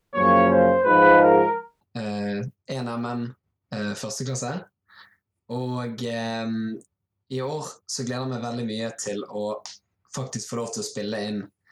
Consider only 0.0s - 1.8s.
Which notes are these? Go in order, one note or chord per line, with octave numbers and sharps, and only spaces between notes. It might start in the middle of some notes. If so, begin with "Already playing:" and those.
F#2 C#3 F3 A#3 C#4 C#5
C5
G#2 F3 G#3 B4
A#4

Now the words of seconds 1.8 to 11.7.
uh, 1MN uh, første klasse. Og um, i år så gleder jeg meg veldig mye til å faktisk få lov til å spille inn